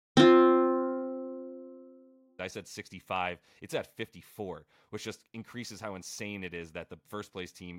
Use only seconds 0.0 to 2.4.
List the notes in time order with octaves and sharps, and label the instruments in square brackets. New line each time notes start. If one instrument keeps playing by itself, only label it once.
[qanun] C4 F4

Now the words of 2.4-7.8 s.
I said 65. It's at 54, which just increases how insane it is that the first place team